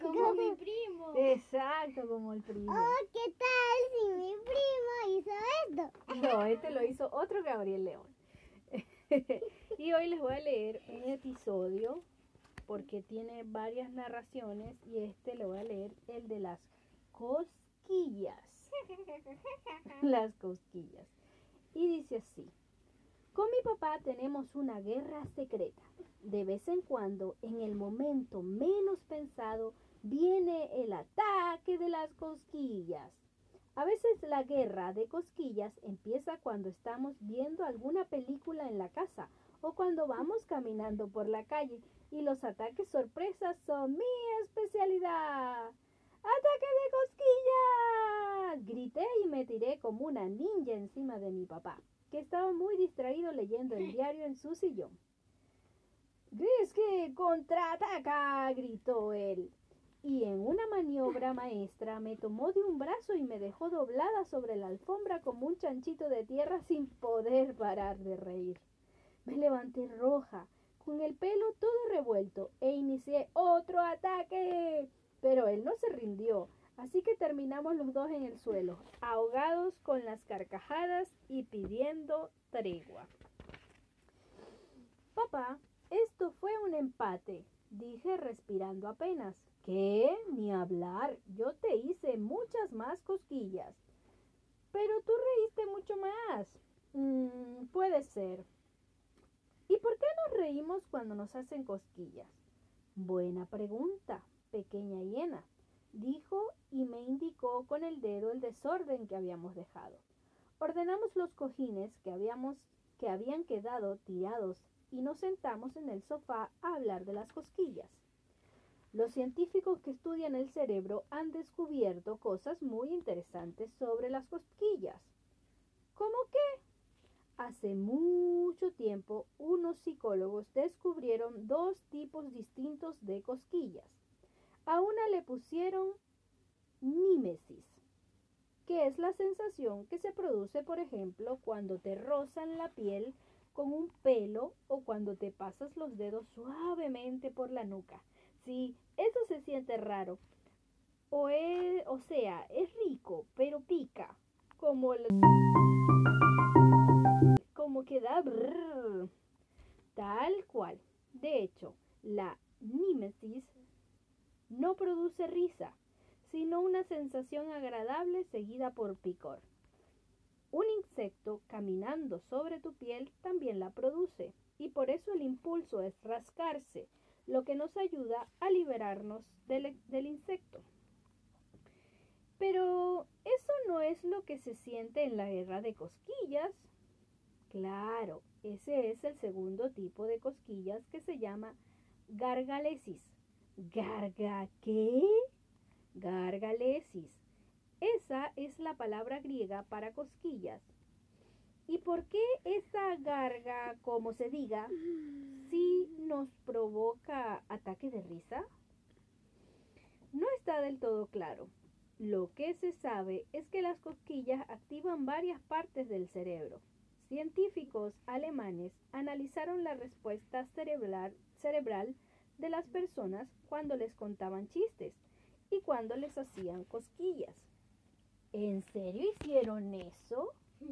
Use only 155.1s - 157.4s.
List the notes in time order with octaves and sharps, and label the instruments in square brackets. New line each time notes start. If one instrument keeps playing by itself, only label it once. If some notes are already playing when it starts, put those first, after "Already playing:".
Already playing: [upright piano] G3
C3 A#5
C3 C6
C3 D6
F6
C3 D6
C6
C3 A#5
A#5
C3 A#5
G5
C3